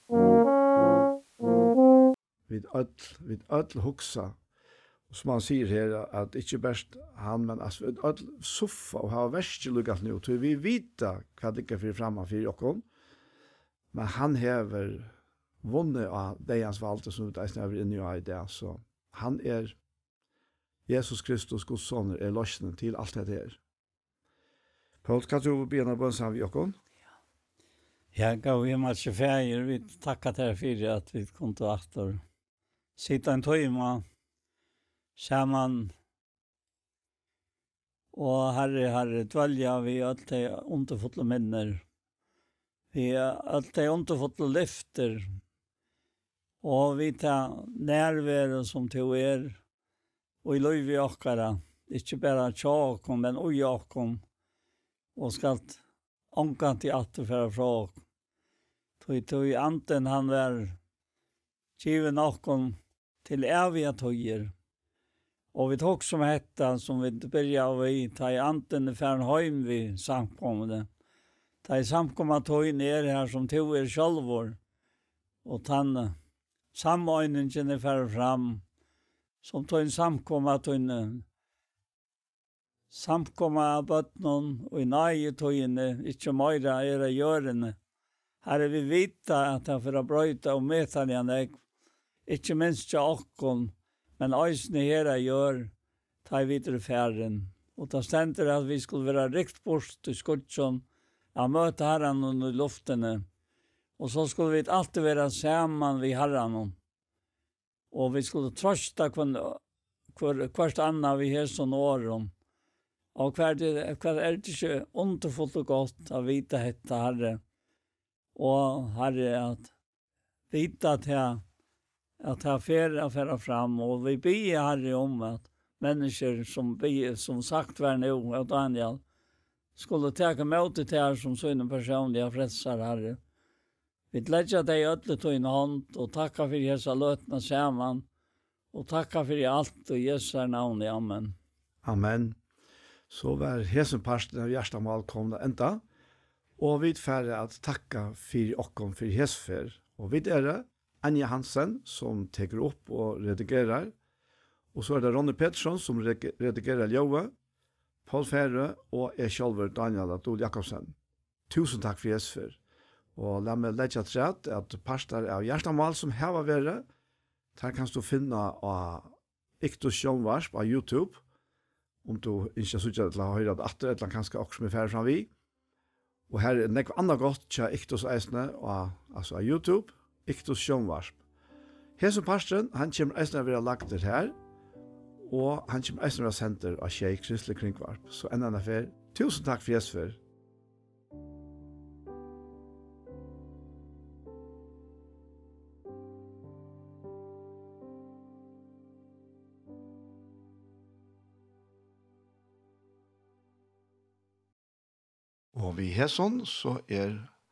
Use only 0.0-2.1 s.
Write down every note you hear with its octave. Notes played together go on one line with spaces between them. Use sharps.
F#2 D#3 F#3 A#3
C#4
A2 F3
A2 F3 A#3
C4